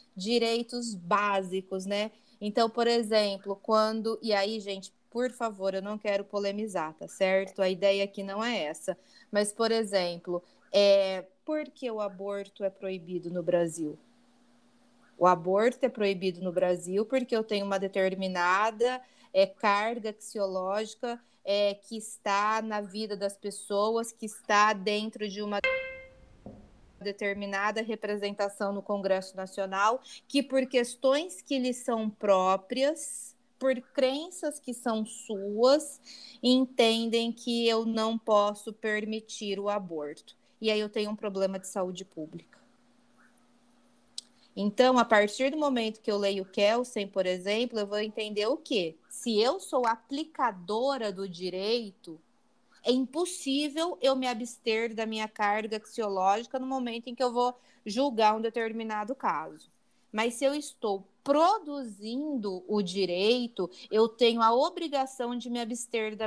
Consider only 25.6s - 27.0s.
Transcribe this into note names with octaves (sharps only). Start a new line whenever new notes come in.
C5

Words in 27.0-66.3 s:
determinada representação no Congresso Nacional, que por questões que lhes são próprias, por crenças que são suas, entendem que eu não posso permitir o aborto. E aí eu tenho um problema de saúde pública. Então, a partir do momento que eu leio Kelsen, por exemplo, eu vou entender o quê? Se eu sou aplicadora do direito, é impossível eu me abster da minha carga axiológica no momento em que eu vou julgar um determinado caso. Mas se eu estou produzindo o direito, eu tenho a obrigação de me abster da